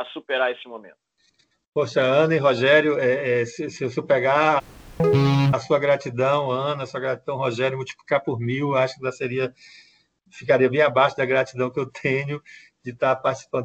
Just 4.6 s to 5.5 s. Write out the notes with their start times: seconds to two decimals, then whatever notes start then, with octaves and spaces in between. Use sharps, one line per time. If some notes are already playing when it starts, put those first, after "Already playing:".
5.00 E3 G#4
5.14 C#3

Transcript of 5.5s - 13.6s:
a sua gratidão, Ana, a sua gratidão, Rogério, multiplicar por mil, acho que seria, ficaria bem abaixo da gratidão que eu tenho de estar participando